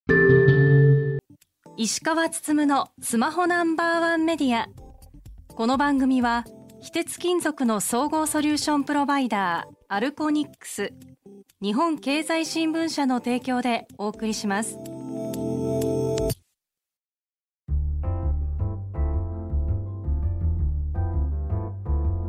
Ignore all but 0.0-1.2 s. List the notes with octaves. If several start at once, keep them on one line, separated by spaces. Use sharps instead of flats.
E3 C4 G4 A4 A6
C3
C#3